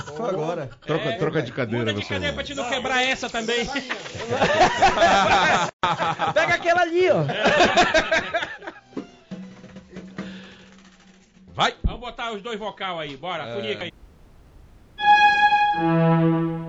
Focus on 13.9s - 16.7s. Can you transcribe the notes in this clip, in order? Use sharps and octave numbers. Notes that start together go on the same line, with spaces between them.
G#5
E3